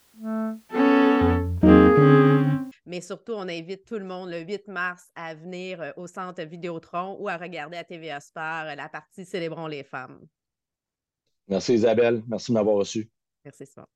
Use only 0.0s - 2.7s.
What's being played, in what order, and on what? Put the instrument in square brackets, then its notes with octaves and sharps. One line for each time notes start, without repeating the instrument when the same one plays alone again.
[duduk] A3
[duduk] B3 [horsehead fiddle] C#4 A4
[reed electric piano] F2
[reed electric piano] E2 F#3 D#4 [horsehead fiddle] A#3 C4 [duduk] G#4
[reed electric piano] D3 [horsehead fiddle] C4 C#4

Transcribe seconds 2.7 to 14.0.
Mais surtout, on invite tout le monde le 8 mars à venir au centre Vidéotron ou à regarder à TVA Sport la partie Célébrons les femmes. Merci Isabelle. Merci de m'avoir reçu. Merci Simon.